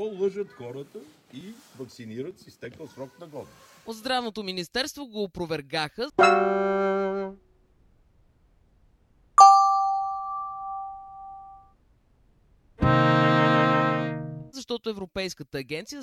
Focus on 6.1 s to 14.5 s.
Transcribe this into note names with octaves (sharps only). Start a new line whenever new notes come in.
G3 F#4 F5 E6
G5 D6
C3 D#3 A#3 C4 D#4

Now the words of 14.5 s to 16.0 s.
защото Европейската агенция